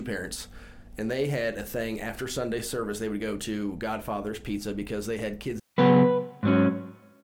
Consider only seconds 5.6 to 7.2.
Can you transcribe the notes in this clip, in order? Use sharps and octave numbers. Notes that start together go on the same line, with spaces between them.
C#3 F#3 B3 B4
G#2 F#3 C#4